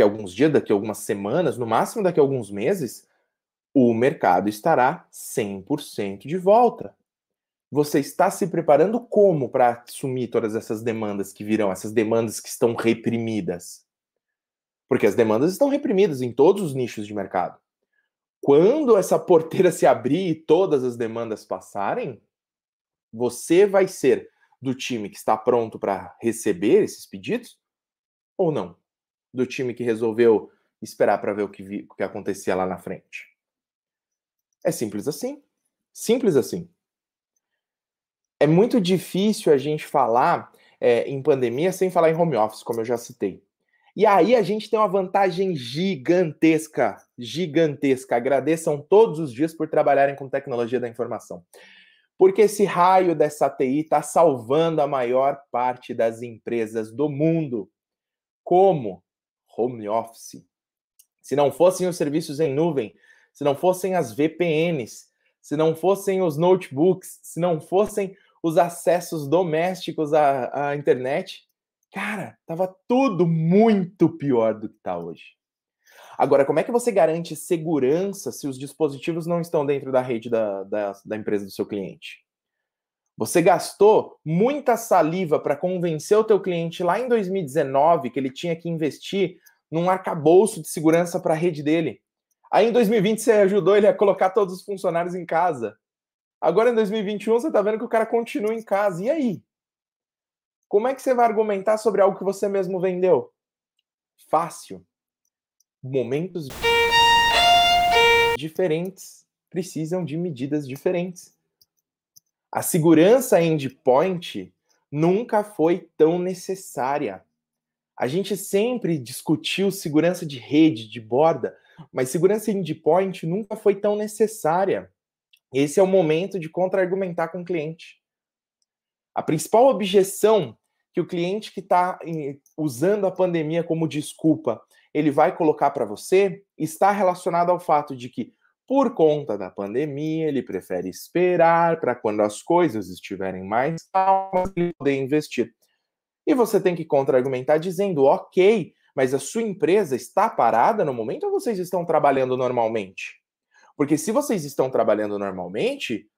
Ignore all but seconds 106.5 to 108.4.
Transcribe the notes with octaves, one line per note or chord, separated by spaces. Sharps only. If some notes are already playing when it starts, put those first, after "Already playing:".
A#4
A#5
F5
A#4